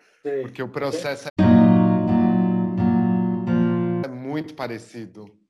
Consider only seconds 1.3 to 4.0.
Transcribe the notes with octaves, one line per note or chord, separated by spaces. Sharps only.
A#2 F#3 D#4
A#2 F#3
A#2 F#3
A#2 F3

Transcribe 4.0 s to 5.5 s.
é muito parecido.